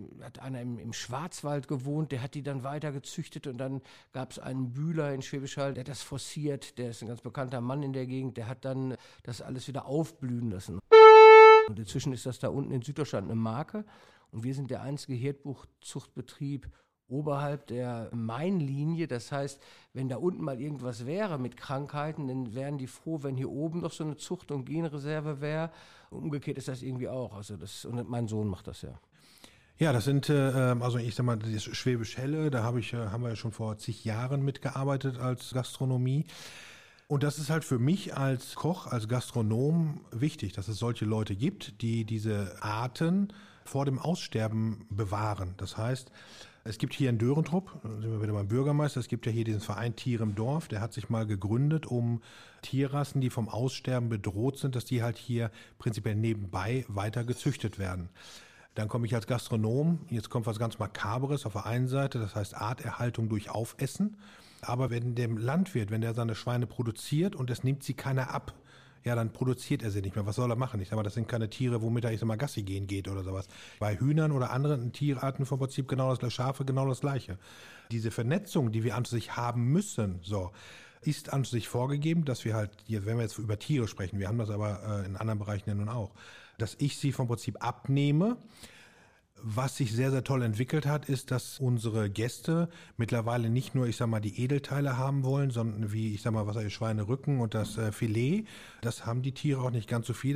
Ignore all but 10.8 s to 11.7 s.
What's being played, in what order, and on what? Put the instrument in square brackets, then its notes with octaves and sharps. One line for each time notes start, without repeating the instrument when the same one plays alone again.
[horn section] A4